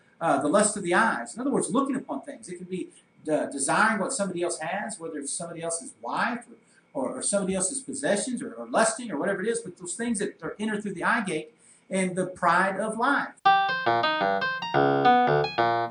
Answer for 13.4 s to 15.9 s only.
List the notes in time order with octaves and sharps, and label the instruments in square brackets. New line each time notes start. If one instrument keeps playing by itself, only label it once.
[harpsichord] G4
C5
A#2
D#4
G2
C5
A#5
C#2
B3
D2
G#5
A#2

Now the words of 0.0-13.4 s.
uh, the lust of the eyes. In other words, looking upon things. It can be uh, desiring what somebody else has, whether it's somebody else's wife or, or, or somebody else's possessions or, or, lusting or whatever it is, but those things that are entered through the eye gate and the pride of life.